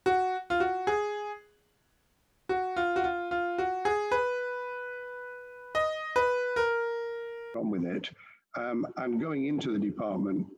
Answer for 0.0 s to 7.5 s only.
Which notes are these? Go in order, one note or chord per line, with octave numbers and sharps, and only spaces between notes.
F#4
F4
F#4
G#4
F#4
F4
F#4
F4
F4
F#4
G#4
B4
D#5
B4
A#4